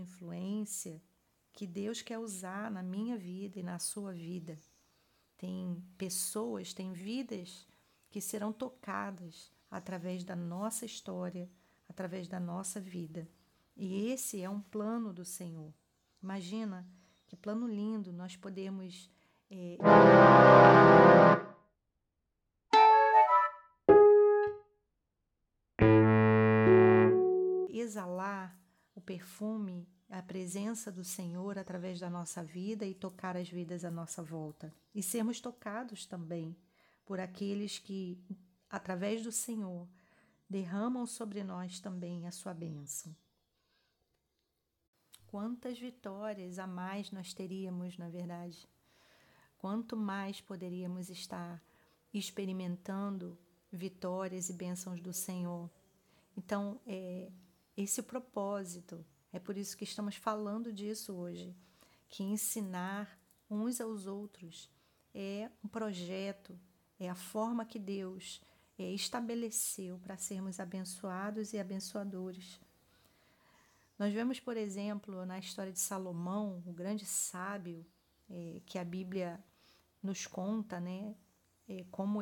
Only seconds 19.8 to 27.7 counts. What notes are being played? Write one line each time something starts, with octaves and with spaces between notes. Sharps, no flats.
C3 E3 F3 G3 G#3
A4 F#5 G5 A#5
C#5
D#5 F#5 A5
D5 B5 E6
G#4
A2 A4
F#4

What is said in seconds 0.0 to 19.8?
influência que Deus quer usar na minha vida e na sua vida tem pessoas, tem vidas que serão tocadas através da nossa história, através da nossa vida. E esse é um plano do Senhor. Imagina que plano lindo nós podemos é,